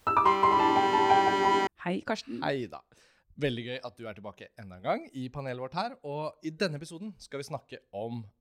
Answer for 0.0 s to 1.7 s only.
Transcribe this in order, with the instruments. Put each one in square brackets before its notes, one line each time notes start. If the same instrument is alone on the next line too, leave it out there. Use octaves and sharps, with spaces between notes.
[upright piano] E6
D6
[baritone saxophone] G3 [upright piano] C6
[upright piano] C6
B5
A5
G5
A5
G5
G5
B5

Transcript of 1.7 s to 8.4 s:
Hei, Karsten. Hei, Ida. Veldig gøy at du er tilbake enda en gang i panelet vårt her. Og i denne episoden skal vi snakke om